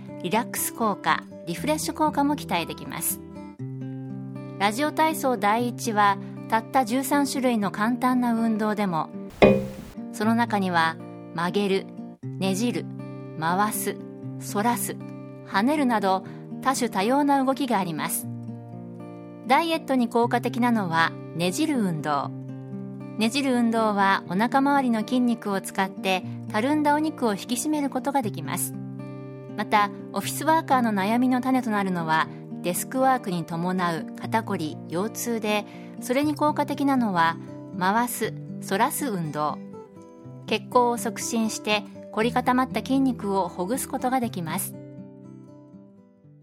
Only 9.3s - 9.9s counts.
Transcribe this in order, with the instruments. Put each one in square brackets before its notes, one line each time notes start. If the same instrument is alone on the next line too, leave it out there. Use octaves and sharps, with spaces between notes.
[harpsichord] C2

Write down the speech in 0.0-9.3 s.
リラックス効果リフレッシュ効果も期待できます。ラジオ体操第1は たった13種類の簡単な運動でも